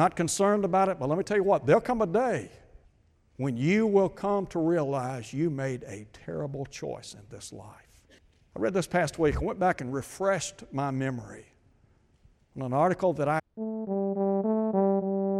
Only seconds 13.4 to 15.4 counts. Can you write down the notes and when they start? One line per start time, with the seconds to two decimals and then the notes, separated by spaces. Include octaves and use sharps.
13.58 A3
13.87 G3
14.16 G3
14.44 A3
14.73 G3
15.02 G3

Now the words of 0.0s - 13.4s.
not concerned about it. But let me tell you what, there'll come a day when you will come to realize you made a terrible choice in this life. I read this past week, I went back and refreshed my memory on an article that I